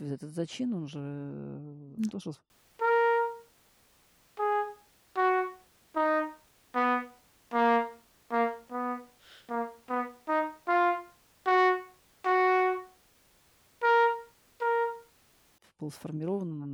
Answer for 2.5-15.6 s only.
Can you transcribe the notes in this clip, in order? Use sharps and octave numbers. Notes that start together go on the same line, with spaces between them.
A#4
G#4
F#4
D#4
B3
A#3
A#3
B3
A#3
B3
D#4
F4
F#4
F#4
A#4
A#4